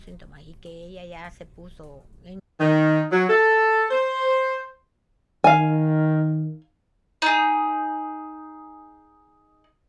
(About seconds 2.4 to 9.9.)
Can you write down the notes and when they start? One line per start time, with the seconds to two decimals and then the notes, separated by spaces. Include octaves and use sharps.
2.60 D#3
3.12 F#3
3.29 A4
3.91 C5
5.44 D#3 F5 G#5
7.22 D#4 G#4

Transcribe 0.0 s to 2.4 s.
síntomas y que ella ya se puso en